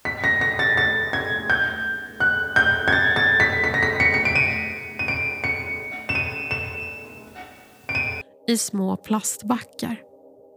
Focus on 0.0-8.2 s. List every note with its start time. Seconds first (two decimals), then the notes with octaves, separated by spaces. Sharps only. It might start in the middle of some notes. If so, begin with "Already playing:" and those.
0.05 B6
0.24 A#6
0.41 A#6
0.59 A6
0.77 A6
1.13 G#6
1.50 G6
2.20 F#6
2.56 G6
2.88 G#6
2.92 A6
3.16 A6
3.40 B6
3.64 B6
3.74 A#6
3.83 B6
4.00 C#7
4.14 C#7
4.25 D7
4.35 D#7
4.99 D#7
5.08 D7
5.44 C#7
6.09 E7
6.15 D#7
6.51 E7
7.89 D7
7.95 D#7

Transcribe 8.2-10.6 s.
i små plastbackar.